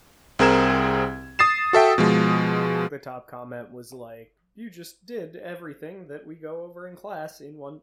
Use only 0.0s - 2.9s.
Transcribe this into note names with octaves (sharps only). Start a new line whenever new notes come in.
C2 C4 G#4 A#4 G#6 E7
D#6 A6 C7 E7
F#4 A4 E5 G5
B2 F3 G#3